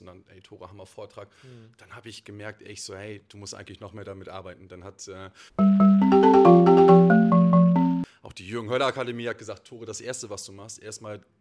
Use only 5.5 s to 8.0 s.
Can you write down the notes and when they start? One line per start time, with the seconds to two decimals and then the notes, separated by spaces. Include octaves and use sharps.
5.59 G3
5.80 G3
6.02 C4
6.12 G4 G5
6.23 C4 A4 A5
6.34 G4 G5
6.45 F3 F4 F5
6.66 C4 G4 G5
6.77 G4 G5
6.88 F3 G4 G5
7.10 A3
7.32 F3
7.53 F3
7.76 C4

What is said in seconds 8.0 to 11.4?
auch die Jürgen Höller Akademie hat gesagt, Tore, das Erste, was du machst, erstmal